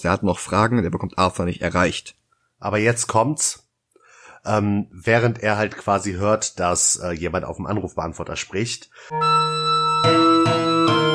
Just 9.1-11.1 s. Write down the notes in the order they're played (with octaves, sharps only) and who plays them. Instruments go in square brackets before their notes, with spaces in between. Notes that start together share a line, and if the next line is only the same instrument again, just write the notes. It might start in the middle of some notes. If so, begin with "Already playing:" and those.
Already playing: [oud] D#3
[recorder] E6
[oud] E3
E3
[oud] D#3 [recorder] C6